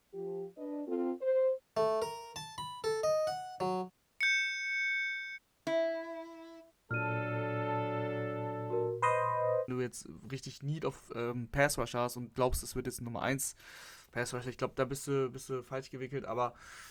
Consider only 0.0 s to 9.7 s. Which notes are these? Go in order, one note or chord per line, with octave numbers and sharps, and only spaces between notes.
F3 G4
D4 B4 D#5
C4 F4 A4
C5
A3
A#4
A5
B5
A4
D#5
F#5
F#3
G6 C#7
E4
A#2 F#3 D4 A4 F6 D#7
F#4 A#4
B4 C5 D#5 B5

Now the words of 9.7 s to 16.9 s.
du jetzt richtig Need auf ähm, Pass Rusher hast und glaubst, es wird jetzt Nummer 1 Pass Rusher. Ich glaube, da bist du, bist du falsch gewickelt, aber